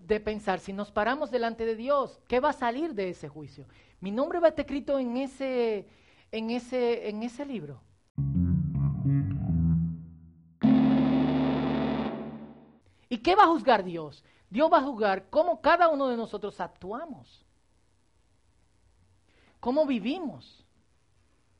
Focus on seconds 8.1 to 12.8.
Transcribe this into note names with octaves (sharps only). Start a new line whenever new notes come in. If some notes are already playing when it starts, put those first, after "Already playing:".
C#2
F2
D2
C#2
D1
C#3
G1
D1
E2
D2 A3 A#3 C4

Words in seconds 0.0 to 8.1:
pensar, si nos paramos delante de Dios, ¿qué va a salir de ese juicio? Mi nombre va a estar escrito en ese, en ese, en ese libro.